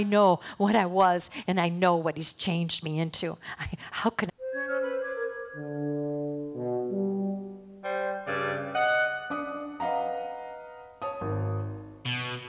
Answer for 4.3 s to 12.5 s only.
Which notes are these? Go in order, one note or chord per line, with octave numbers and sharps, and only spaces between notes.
C5
C#4 C#5 G#6
C#4 E6 F6
B4
D6 G#6
A#4
D3
B2
G3
G3 C5
G2 C#3 D5
D#5 F#5
D4 D6 D#6
B4 D#5 F5 F#5 A#5
C#5 A5 D#6
G#1
B2